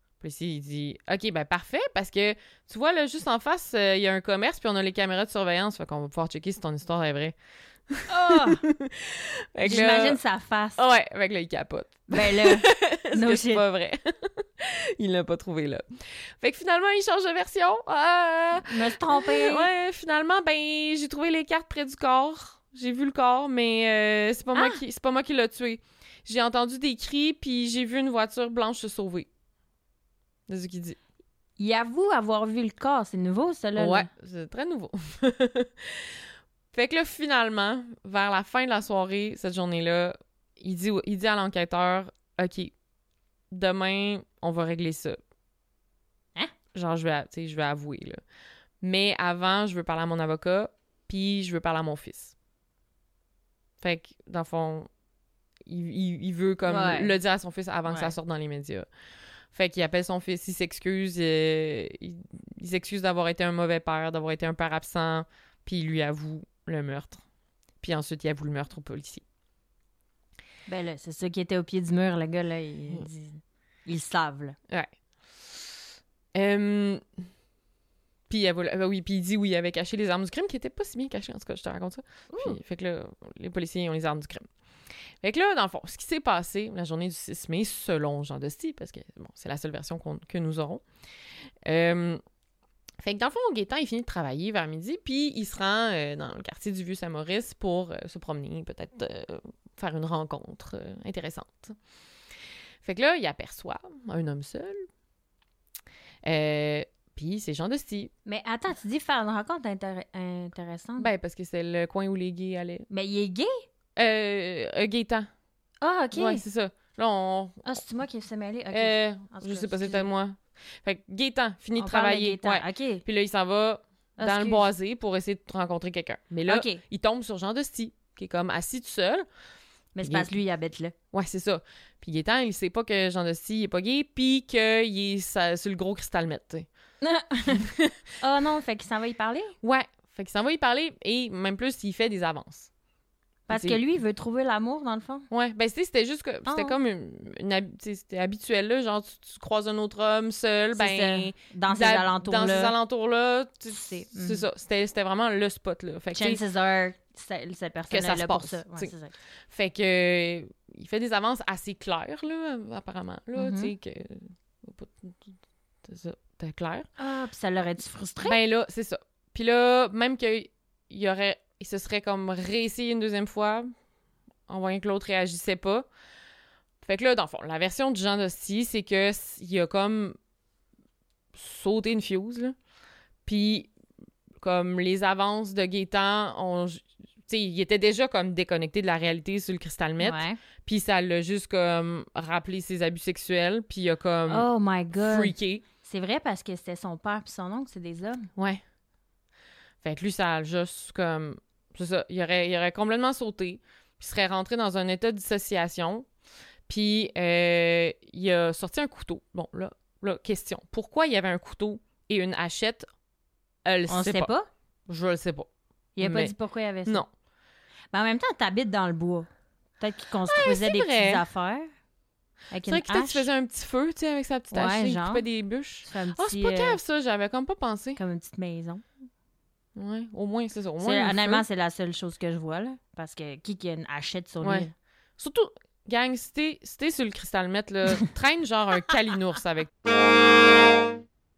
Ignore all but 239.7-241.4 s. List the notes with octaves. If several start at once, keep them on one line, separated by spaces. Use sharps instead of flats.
G#2 A#3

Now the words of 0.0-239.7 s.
Le policier, il dit OK, ben parfait, parce que tu vois, là, juste en face, euh, il y a un commerce, puis on a les caméras de surveillance. Fait qu'on va pouvoir checker si ton histoire est vraie. Ah! J'imagine sa face. Ouais, que là, il capote. Ben là, No c'est pas vrai. il l'a pas trouvé là. Fait que finalement, il change de version. Ah! je me trompée. Ouais, finalement, ben, j'ai trouvé les cartes près du corps. J'ai vu le corps, mais euh, c'est pas moi Ah! qui pas moi qui l'a tué. J'ai entendu des cris, puis j'ai vu une voiture blanche se sauver. C'est ce qu'il dit. Il avoue avoir vu le corps. C'est nouveau, ça, là. Ouais, c'est très nouveau. Fait que là, finalement, vers la fin de la soirée, cette journée-là, il dit, il dit à l'enquêteur OK, demain, on va régler ça. Hein? Genre, je vais, je vais avouer, là. Mais avant, je veux parler à mon avocat, puis je veux parler à mon fils. Fait que, dans le fond, il, il- il veut comme Ouais. le dire à son fils avant que ça sorte dans les médias. Fait qu'il appelle son fils, il s'excuse, euh, il, il s'excuse d'avoir été un mauvais père, d'avoir été un père absent, puis il lui avoue le meurtre. Puis ensuite, il avoue le meurtre au policier. Ben là, c'est ceux qui étaient au pied du mur, le gars, là. Il, dit- ils le savent, là. Ouais. Euh, Puis, oui, puis il dit oui, il avait caché les armes du crime, qui étaient pas si bien cachées, en tout cas, je te raconte ça. Puis, fait que là, les policiers ont les armes du crime. Fait que là, dans le fond, ce qui s'est passé la journée du 6 mai, selon Jean Dosti, parce que bon, c'est la seule version que nous aurons. Euh, fait que dans le fond, Gaétan, il finit de travailler vers midi, puis il se rend euh, dans le quartier du Vieux-Saint-Maurice pour euh, se promener, peut-être euh, faire une rencontre intéressante. Fait que là, il aperçoit un homme seul. Puis c'est Jean Dosti. Mais attends, tu dis faire une rencontre intér- intéressante. Ben, parce que c'est le coin où les gays allaient. Mais il est gay? Euh, Gaétan. Ah, OK. Ouais, c'est ça. Là, on. ah, c'est moi qui s'est mêlé? OK. je sais pas, excusez. peut-être moi. Fait que Gaétan finit On de travailler. Ouais. Puis là, il s'en va dans le boisé pour essayer de rencontrer quelqu'un. Mais là, il tombe sur Jean Dosti, qui est comme assis tout seul. Mais c'est parce que lui, il habite là. Ouais, c'est ça. Puis Gaétan, il sait pas que Jean Dosti il est pas gay, puis qu'il est sur le gros cristal met, tu. Ah non, fait qu'il s'en va y parler? Ouais. Fait qu'il s'en va y parler et même plus, il fait des avances. Parce que lui, il veut trouver l'amour, dans le fond. Ouais, ben tu sais, c'était juste que c'était Ah. comme une, c'était habituel là, genre tu, tu croises un autre homme seul, ben. Dans ces alentours-là. dans ces alentours-là, C'est- mhm. ça, c'était c'était vraiment le spot là. Fait que, Chances are, cette personne se là pour ça. Ouais, ça. fait que euh, il fait des avances assez claires là, apparemment là, tu sais que c'est ça, c'était clair. Ah, puis ça l'aurait-tu frustré? Ben là, c'est ça. Puis là, même qu'il y aurait, il se serait comme réessayé une deuxième fois, en voyant que l'autre réagissait pas. Fait que là, dans le fond, la version de Jean Dosti, c'est que il a comme sauté une fuse, là. Puis, comme les avances de Gaétan, on, tu sais, il était déjà comme déconnecté de la réalité sur le cristal. Ouais. Puis ça l'a juste comme rappelé ses abus sexuels, puis il a comme Oh my God. freaké. C'est vrai parce que c'était son père puis son oncle, c'est des hommes. Ouais. Fait que lui, ça a juste comme. C'est ça. Il aurait, il aurait complètement sauté. Puis il serait rentré dans un état de dissociation. Puis euh, il a sorti un couteau. Bon, là, là, question. Pourquoi il y avait un couteau et une hachette? Elle On sait sait pas. pas? Je le sais pas. Il a pas Mais- dit pourquoi il y avait ça? Non. Mais en même temps, t'habites dans le bois. Peut-être qu'il construisait des vrai. petites affaires. C'est vrai que peut-être qu'il faisait un petit feu, tu sais, avec sa petite Ouais, hache. Il coupait des bûches. Tu Ah, c'est pas euh, grave, ça. J'avais comme pas pensé. Comme une petite maison. Ouais, au moins, c'est ça. Au moins, honnêtement, c'est la seule chose que je vois, là. Parce que qui qui a une hachette sur Ouais. lui? Surtout, gang, si t'es, si t'es sur le cristal met, là, traîne genre un calinours avec